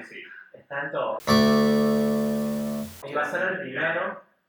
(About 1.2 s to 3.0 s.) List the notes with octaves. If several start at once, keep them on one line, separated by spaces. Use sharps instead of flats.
D2 A3 D5 E5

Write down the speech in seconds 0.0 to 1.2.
sí, sí. Está en todo.